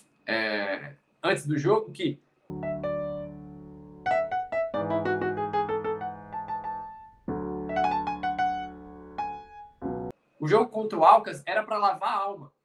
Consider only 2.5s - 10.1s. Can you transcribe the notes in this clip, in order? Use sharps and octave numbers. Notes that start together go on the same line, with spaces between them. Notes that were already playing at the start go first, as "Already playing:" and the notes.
Already playing: D2 D3 F#3
E5
D5
F#5
E5
F#5
E5
G#2 E3 D5
E4
F#4
F#4
G#4
G#4
A4
A4
F#5
A5
A5
A5
D2 D3 F#3
E5
F#5
G#5
A5
G#5
F#5
F#5
G#5
C#2 B2 F#3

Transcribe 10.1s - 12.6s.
o jogo contra o Alcas era para lavar a alma.